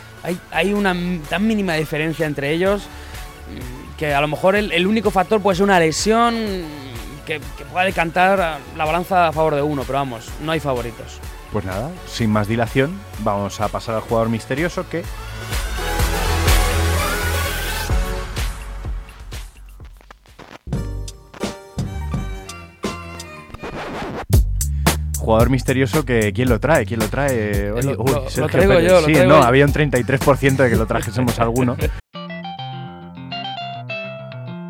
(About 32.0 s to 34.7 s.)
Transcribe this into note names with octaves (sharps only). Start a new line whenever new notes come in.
F3 D5
F2 E5
F2 G5
C3 G5
F3
F2
F2
C3
G3 F5
C2 G5
C2 F5
B2
G3 E5
C2
C2
B2
F3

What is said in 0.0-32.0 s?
hay, hay una tan mínima diferencia entre ellos que a lo mejor el, el único factor puede ser una lesión que, que pueda decantar la balanza a favor de uno, pero vamos, no hay favoritos. Pues nada, sin más dilación, vamos a pasar al jugador misterioso que Jugador misterioso que ¿quién lo trae? ¿Quién lo trae? Oye, Lo- uy, lo- lo traigo yo, lo sí, traigo no, yo. había un 33% de que lo trajésemos alguno,